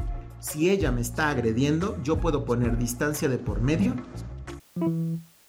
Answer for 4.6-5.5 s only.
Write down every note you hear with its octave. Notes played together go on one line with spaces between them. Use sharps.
F3
E4
E3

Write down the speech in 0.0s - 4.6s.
si ella me está agrediendo, yo puedo poner distancia de por medio